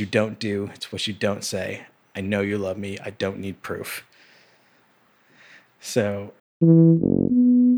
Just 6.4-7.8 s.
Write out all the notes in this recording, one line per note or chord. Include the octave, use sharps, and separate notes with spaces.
E3
F#1
B3